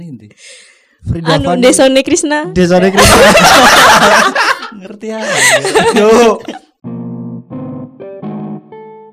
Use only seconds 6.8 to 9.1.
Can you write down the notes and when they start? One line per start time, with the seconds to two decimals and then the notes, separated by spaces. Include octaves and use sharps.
6.84 B2 F3 A#3
7.50 C#2 A2 D#3 B3 C4
8.00 G4 C5 D5
8.22 D#3 G#3 A3 D#4 F#4
8.72 A4